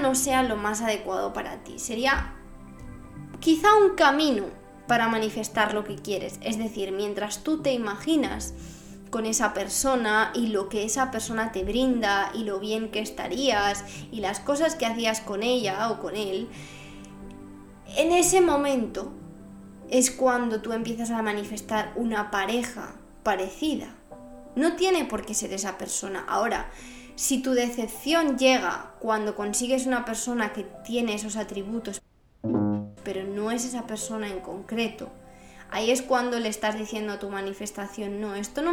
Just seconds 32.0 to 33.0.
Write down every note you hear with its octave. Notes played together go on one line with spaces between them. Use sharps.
A2
B2
G#2